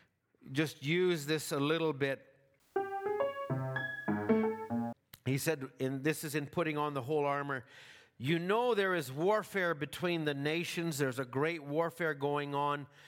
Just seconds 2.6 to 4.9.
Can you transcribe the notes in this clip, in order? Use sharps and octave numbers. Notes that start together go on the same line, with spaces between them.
G4
G#4
C#5
C3
G#6
G#2
A3
A4
A#2